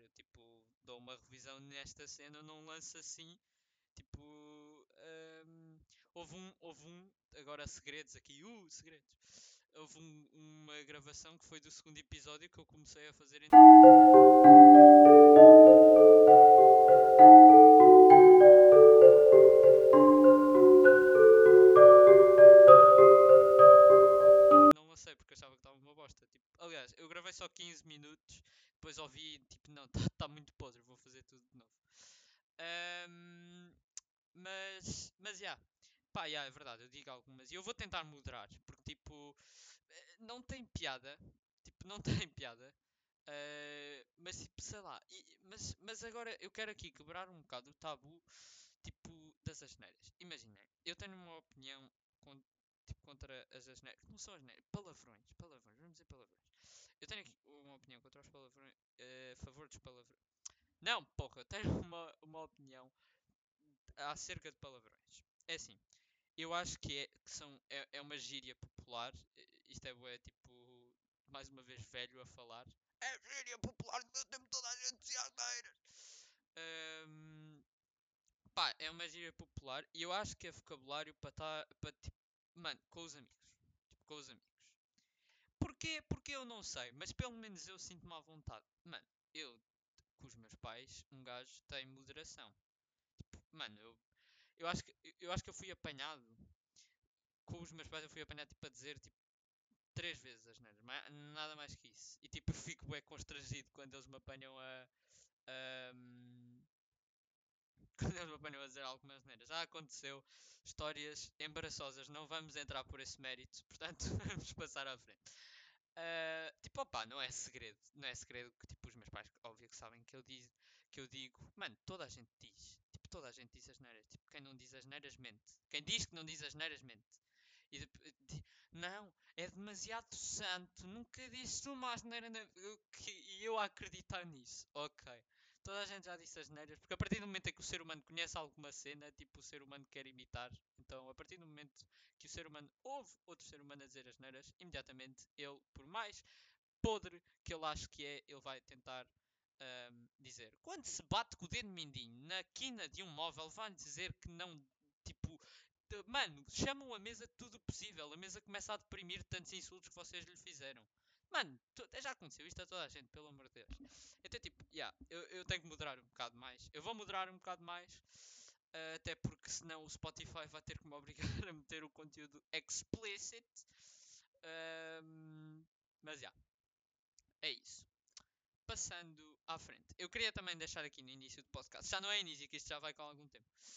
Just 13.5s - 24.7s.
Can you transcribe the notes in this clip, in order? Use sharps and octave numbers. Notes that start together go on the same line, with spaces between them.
D#4 F#5
C5
G4
D4 F#5
D5
A4
D#4 D#5
C5
A4
C5 F#5
G4
C5
D#4 F#5
A4
F#4
F#4 G5
D5
A4
C5
G4
C5
D4 C6
C5
F#4
C5 F#6
A4
F#4
D5 D6
G4
D5
C5 D#6
G4
C5
D5 D#6
G4
D5
D4 D#6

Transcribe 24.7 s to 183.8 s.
não lancei porque achava que estava uma bosta. Tipo, aliás, eu gravei só 15 minutos, depois ouvi, tipo, não, está tá muito podre, vou fazer tudo de novo. Um, mas, mas, já. Yeah. Pá, yeah, é verdade, eu digo algumas. E eu vou tentar moderar, porque, tipo, eh, não tem piada. Tipo, não tem piada. Uh, mas, tipo, sei lá. E, mas, mas agora eu quero aqui quebrar um bocado o tabu, tipo, das asneiras. Imaginem, eu tenho uma opinião com, tipo, contra as asneiras. Não são asneiras, palavrões. Palavrões, vamos dizer palavrões. Eu tenho aqui uma opinião contra os palavrões, uh, a favor dos palavrões não, porra, eu tenho uma, uma opinião acerca de palavrões. É assim, eu acho que é, que são, é, é uma gíria popular. Isto é, é tipo, mais uma vez, velho a falar. É gíria popular do meu tempo, toda a gente dizia asneiras. Um, pá, é uma gíria popular e eu acho que é vocabulário para estar, tá, para tipo, mano, com os amigos. Tipo, com os amigos. Porquê? Porque eu não sei, mas pelo menos eu sinto-me à vontade. Mano, eu com os meus pais, um gajo tem moderação. Tipo, mano, eu, eu, acho que, eu acho que eu fui apanhado. Com os meus pais eu fui apanhado tipo, a dizer tipo, três vezes as neiras. Nada mais que isso. E tipo, fico bem constrangido quando eles me apanham a. a quando eles me apanham a dizer algumas neiras. Já aconteceu histórias embaraçosas. Não vamos entrar por esse mérito. Portanto, vamos passar à frente. Uh, tipo, opá, não é segredo. Não é segredo que, tipo, os meus pais, óbvio que sabem que eu, diz, que eu digo. Mano, toda a gente diz. Tipo, toda a gente diz as neiras. Tipo, quem não diz as neiras mente. Quem diz que não diz as neiras mente. E de, de, não, é demasiado santo. Nunca disse uma asneira que, e eu a acreditar nisso. Ok. Toda a gente já disse as neiras, porque a partir do momento em que o ser humano conhece alguma cena, tipo, o ser humano quer imitar. Então, a partir do momento que o ser humano ouve outro ser humano a dizer as neiras, imediatamente ele, por mais podre que ele ache que é, ele vai tentar um, dizer. Quando se bate com o dedo mindinho na quina de um móvel, vai dizer que não, tipo, mano, chamam a mesa tudo possível. A mesa começa a deprimir tantos insultos que vocês lhe fizeram. Mano, já aconteceu isto a toda a gente, pelo amor de Deus. Então, tipo, yeah, eu, eu tenho que moderar um bocado mais. Eu vou moderar um bocado mais. Uh, até porque senão o Spotify vai ter que me obrigar a meter o conteúdo explicit. Uh, mas já. Yeah, é isso. passando à frente, eu queria também deixar aqui no início do podcast, já não é início, que isto já vai com algum tempo.